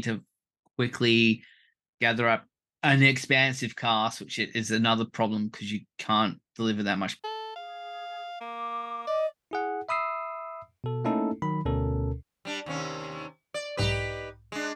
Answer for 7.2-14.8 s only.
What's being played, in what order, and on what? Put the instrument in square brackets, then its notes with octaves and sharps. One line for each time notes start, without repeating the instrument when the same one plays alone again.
[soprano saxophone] A4
[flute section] G#4 [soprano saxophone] F5
[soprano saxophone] A#3 [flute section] D6
[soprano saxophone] D5 [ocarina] D#5
[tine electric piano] E4 G#4 F#5
E5 B5 D#6 E6 C7
B2 A4
A3 A#3 C#4 D#4 E4 A4
D#3 F#3 B5
D2 B2 C#4 A4 A#4
[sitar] G3 D4
D#2 C3 C#4
D5
[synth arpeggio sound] B1 G#2 D6 [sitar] D#4 G4 B4
[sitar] G#3 D4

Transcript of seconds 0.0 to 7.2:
to quickly gather up an expansive cast, which is another problem because you can't deliver that much